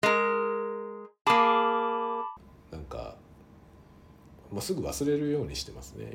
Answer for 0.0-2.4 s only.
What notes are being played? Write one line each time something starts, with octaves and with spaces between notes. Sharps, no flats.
G#3 A#4
A#3 G#4 A5 B5 D6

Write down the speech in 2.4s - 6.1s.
なんか、まあ、すぐ忘れるようにしてますね。